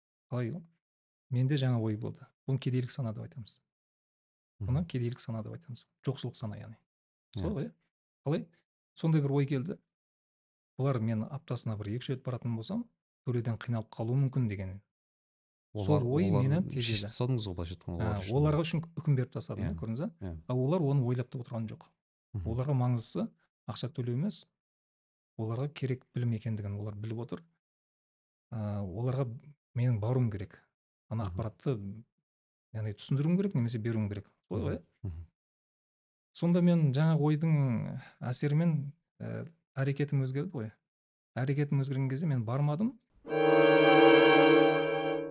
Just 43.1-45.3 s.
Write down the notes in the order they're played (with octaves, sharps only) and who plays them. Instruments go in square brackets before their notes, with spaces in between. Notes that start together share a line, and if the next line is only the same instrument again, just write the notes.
[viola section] D3 D#3 E4 C#5 G5